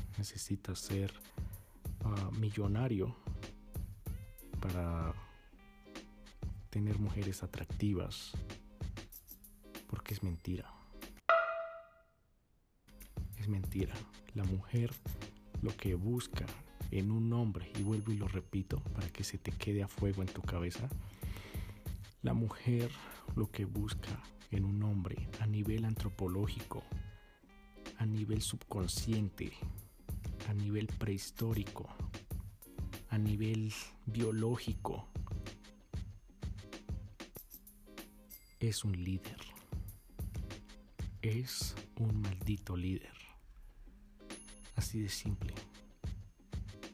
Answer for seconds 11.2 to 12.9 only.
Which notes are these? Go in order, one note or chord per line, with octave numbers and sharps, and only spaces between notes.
E5 D#6 F6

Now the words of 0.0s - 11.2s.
necesitas ser ah, millonario para tener mujeres atractivas. Porque es mentira.